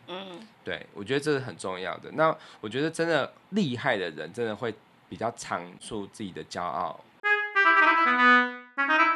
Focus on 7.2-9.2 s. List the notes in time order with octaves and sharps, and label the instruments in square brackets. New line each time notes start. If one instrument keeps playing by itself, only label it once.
[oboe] G#4
G4
E4
G4
D#4
E4
E4
B3
B3
C#4
D#4
E4